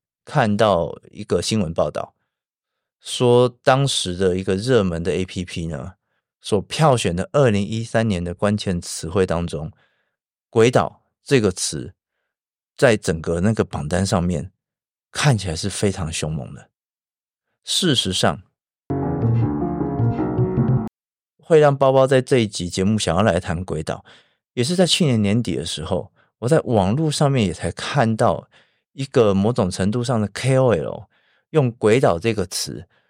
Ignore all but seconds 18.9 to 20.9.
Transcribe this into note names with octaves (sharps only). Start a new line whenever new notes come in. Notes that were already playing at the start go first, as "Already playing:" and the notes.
Already playing: F#1 C#3 F#3
E2
A#2 A3
D2
F3
C#3
A#2 A#3
B1
B2 F#3
A2 C3
C3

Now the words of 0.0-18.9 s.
看到一个新闻报道，说当时的一个热门的 APP 呢，所票选的二零一三年的关键词汇当中，“鬼岛”这个词在整个那个榜单上面看起来是非常凶猛的。事实上，